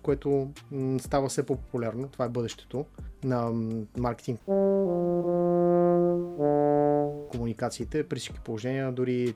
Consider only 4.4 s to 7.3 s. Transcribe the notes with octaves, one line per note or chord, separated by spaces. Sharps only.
G3
F3
F3
D3